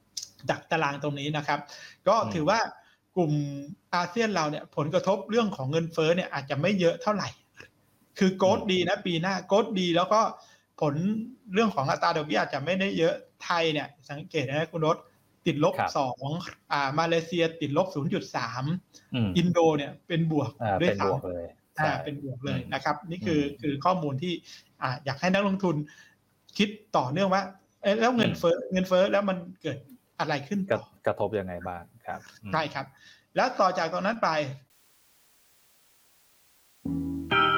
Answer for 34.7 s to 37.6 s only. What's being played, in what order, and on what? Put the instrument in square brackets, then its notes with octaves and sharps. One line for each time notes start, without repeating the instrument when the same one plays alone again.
[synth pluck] E2 E3 [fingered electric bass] A#3 C#4
[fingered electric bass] B2 [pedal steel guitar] D#4 G4 G5 [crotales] E6 F6 G7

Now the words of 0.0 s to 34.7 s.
ดักตารางตรงนี้นะครับก็ถือว่ากลุ่มอาเซียนเราเนี่ยผลกระทบเรื่องของเงินเฟ้อเนี่ยอาจจะไม่เยอะเท่าไหร่คือโกดดีนะปีหน้าโกดดีแล้วก็ผลเรื่องของอัตราดอกเบี้ยอาจจะไม่ได้เยอะไทยเนี่ย สังเกตนะคุณรถติดลบครับสองอ่ามาเลเซียติดลบศูนย์จุดสามอืมอินโดเนี่ยเป็นบวกอ่าด้วเป็ยนซ้บวกเลยำอ่าใช่เป็นบวกเลยอืมนะครับ นี่คืออมคือข้อมูลที่อ่าอยากให้นักลงทุนคิดต่อเนื่องว่าเอ๊ะแล้วเงินอืมเฟ้อเงินเฟ้อแล้วมันเกิดอะไรขึ้นกระต่อกระทบยังไงบ้างครับอืมใช่ครับแล้วต่อจากตรงนั้นไป